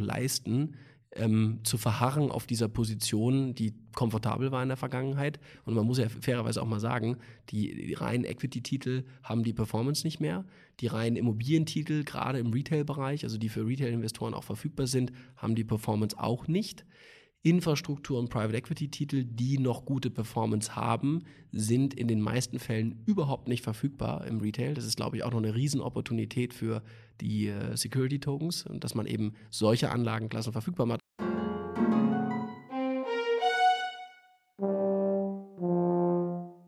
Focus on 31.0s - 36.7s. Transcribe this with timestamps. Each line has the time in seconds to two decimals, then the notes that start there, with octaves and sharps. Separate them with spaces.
31.19 F2 A2 E3 G3 C5
31.37 G#4
31.75 D#3 F3 G3 A3 A#3 C#4
31.91 A2 C#3 C4 G#4 C5 D#6
32.12 F#5
32.30 B5
32.70 C4
33.05 A#4
33.41 F#5
34.60 G3
35.59 F3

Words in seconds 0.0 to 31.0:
leisten, ähm, zu verharren auf dieser Position, die komfortabel war in der Vergangenheit. Und man muss ja fairerweise auch mal sagen, die, die reinen Equity-Titel haben die Performance nicht mehr. Die reinen Immobilientitel, gerade im Retail-Bereich, also die für Retail-Investoren auch verfügbar sind, haben die Performance auch nicht. Infrastruktur- und Private Equity-Titel, die noch gute Performance haben, sind in den meisten Fällen überhaupt nicht verfügbar im Retail. Das ist, glaube ich, auch noch eine Riesenopportunität für die äh, Security-Tokens und dass man eben solche Anlagenklassen verfügbar macht.